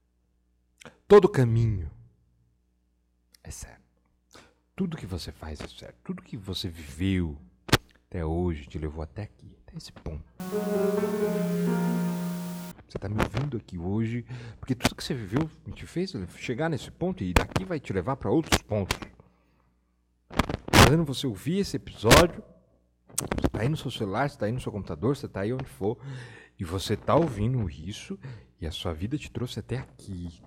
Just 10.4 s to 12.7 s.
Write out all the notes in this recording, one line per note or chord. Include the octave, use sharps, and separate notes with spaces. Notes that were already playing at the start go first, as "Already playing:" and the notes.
Already playing: F#3
G#3
G#3
G3
A3
F3 G#3
A#3